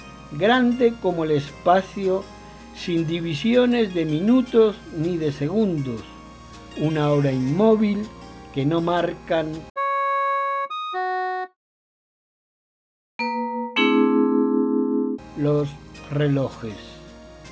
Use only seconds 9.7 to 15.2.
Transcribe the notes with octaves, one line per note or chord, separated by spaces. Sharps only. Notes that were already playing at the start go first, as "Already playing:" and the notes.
C#5
D#6
F#4
A#3 B4
A3 C4 D4 E4 G#4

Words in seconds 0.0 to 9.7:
grande como el espacio, sin divisiones de minutos ni de segundos, una hora inmóvil que no marcan